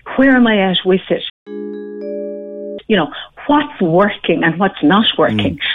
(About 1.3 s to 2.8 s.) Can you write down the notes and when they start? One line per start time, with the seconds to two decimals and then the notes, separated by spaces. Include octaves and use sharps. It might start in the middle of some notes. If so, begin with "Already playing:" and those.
1.47 G#3 D4 F4 G#4
1.73 G#4
2.01 D5